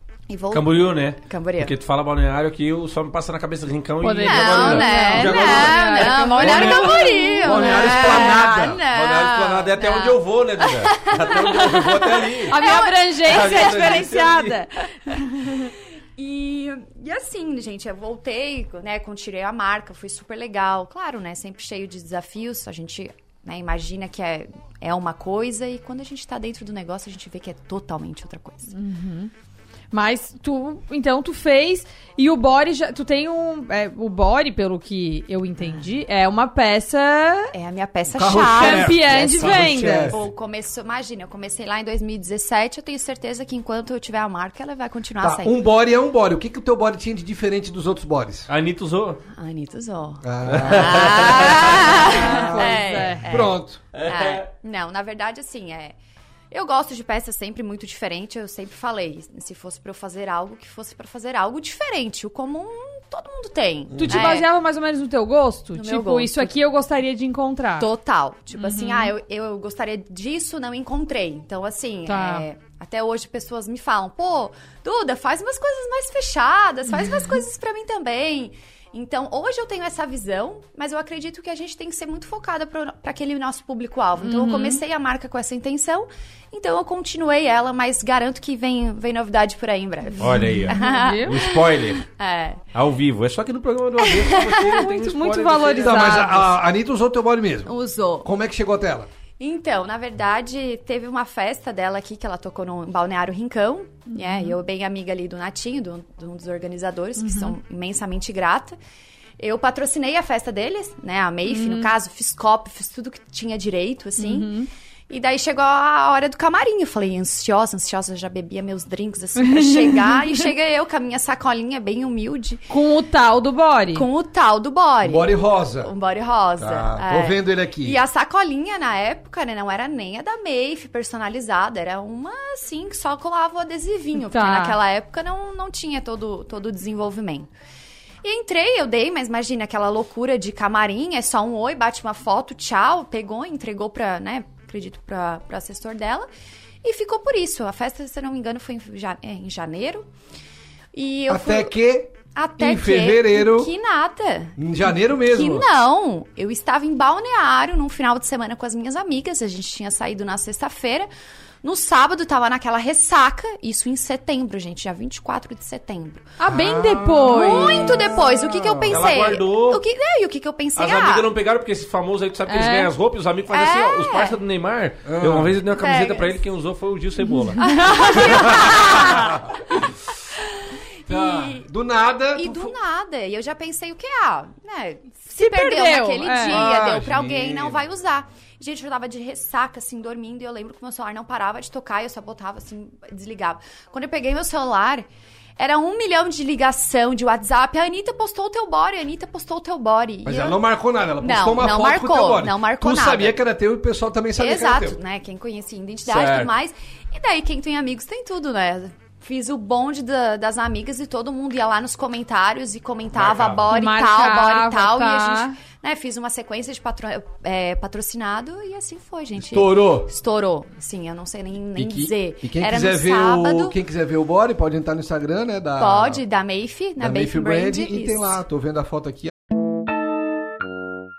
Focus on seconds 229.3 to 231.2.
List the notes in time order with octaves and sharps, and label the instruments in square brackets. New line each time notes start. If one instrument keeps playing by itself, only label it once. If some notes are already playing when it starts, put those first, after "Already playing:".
[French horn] E3 [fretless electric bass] A3
[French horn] D#4 [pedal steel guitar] A4 D#5 A5
[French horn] F#2 [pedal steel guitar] F6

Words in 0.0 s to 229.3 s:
E voltei. Camboriú, né? Camboriú. Porque tu fala balneário aqui, só me passa na cabeça rincão Poderia. e Não, Jaguaruna. né? Jaguaruna. Não, não, Balneário Camboriú. Balneário né? Esplanada. Não, Balneário Esplanada é até não. onde eu vou, né, Duda? Até onde eu vou, vou até ali. A minha abrangência minha é abrangência diferenciada. E, e assim, gente, eu voltei, né, continuei a marca, foi super legal. Claro, né, sempre cheio de desafios, a gente né, imagina que é, é uma coisa e quando a gente tá dentro do negócio a gente vê que é totalmente outra coisa. Mas tu, então tu fez e o body já, tu tem um, é, o body pelo que eu entendi, é uma peça É a minha peça chave. campeã de vendas. Ou começou, imagina, eu comecei lá em 2017, eu tenho certeza que enquanto eu tiver a marca, ela vai continuar Tá, saindo. um body é um body. O que, que o teu body tinha de diferente dos outros bodies? A Anitta usou. A Anitta usou. Ah, Pois é, é. pronto. É, não, na verdade, assim, é. Eu gosto de peças sempre muito diferente, eu sempre falei, se fosse pra eu fazer algo, que fosse pra fazer algo diferente. O comum todo mundo tem. Tu te né? baseava mais ou menos no teu gosto? No tipo, gosto. isso aqui eu gostaria de encontrar. Total. Tipo assim, Uhum. ah, eu, eu gostaria disso, não encontrei. Então, assim, Tá. é, até hoje pessoas me falam, pô, Duda, faz umas coisas mais fechadas, faz umas coisas pra mim também. Então, hoje eu tenho essa visão, mas eu acredito que a gente tem que ser muito focada para aquele nosso público-alvo. Então, eu comecei a marca com essa intenção, então eu continuei ela, mas garanto que vem, vem novidade por aí em breve. Olha aí, o spoiler. É. Ao vivo. É só que no programa do avesso você tem um Muito- muito valorizado. Tá, mas a, a Anitta usou teu body mesmo. Usou. Como é que chegou até ela? Então, na verdade, teve uma festa dela aqui que ela tocou no Balneário Rincão, né? E eu bem amiga ali do Natinho, do, de um dos organizadores, que são imensamente grata. Eu patrocinei a festa deles, né? A Maeve, no caso, fiz copo, fiz tudo que tinha direito, assim. E daí chegou a hora do camarim. Eu falei, ansiosa, ansiosa, já bebia meus drinks assim pra chegar. e cheguei eu com a minha sacolinha bem humilde, Com o tal do body. com o tal do body. Body rosa. Um body rosa. Tá, é. tô vendo ele aqui. E a sacolinha, na época, né, não era nem a da Maeve personalizada, era uma, assim, que só colava o adesivinho, Tá. porque naquela época não, não tinha todo, todo o desenvolvimento. E entrei, eu dei, mas imagina aquela loucura de camarim, é só um oi, bate uma foto, tchau, pegou, entregou pra, né, acredito, pra assessor dela, e ficou por isso. A festa, se eu não me engano, foi em, ja- é, em janeiro. E eu Até fui- que até em que, fevereiro- Que nada. em janeiro mesmo. Que não. Eu estava em Balneário num final de semana com as minhas amigas. A gente tinha saído na sexta-feira. No sábado tava naquela ressaca. Isso em setembro, gente. Dia 24 de setembro. Ah, bem depois. Muito depois. O que que eu pensei? guardou. O que, é, e o que que eu pensei? As ah, amigas não pegaram, porque esse famoso aí, tu sabe que eles É. ganham as roupas, os amigos fazem assim, ó, os É. parceiros do Neymar. Eu, uma vez eu dei uma camiseta Pega. pra ele, quem usou foi o Gil Cebola. Tá. E- Do nada. E tu do nada. E eu já pensei o que? Ah, né? Se Se, perdeu, perdeu, naquele é. dia, deu pra Imagina. alguém, não vai usar. Gente, eu tava de ressaca, assim, dormindo, e eu lembro que meu celular não parava de tocar, e eu só botava, assim, desligava. Quando eu peguei meu celular, era um milhão de ligação de WhatsApp. A Anitta postou o teu body, a Anitta postou o teu body. Mas E ela eu- não marcou nada, ela postou Não, uma não foto com o marcou, teu body. não marcou tu nada. sabia que era teu e o pessoal também sabia que Exato, era teu. né? Quem conhecia a identidade e tudo mais. E daí, quem tem amigos tem tudo, né? Fiz o bonde da- das amigas e todo mundo ia lá nos comentários e comentava Marcava. body tal, Marcava, body tal. E tá. a gente, né, fiz uma sequência de patro- é, patrocinado e assim foi, gente. Estourou. Estourou. Sim, eu não sei nem, nem E, que- dizer. e quem Era quiser no ver sábado. o quem quiser ver o body pode entrar no Instagram, né, da Pode, da Mafe, na da Mafe Mafe Brand. Brand e tem isso. lá, tô vendo a foto aqui.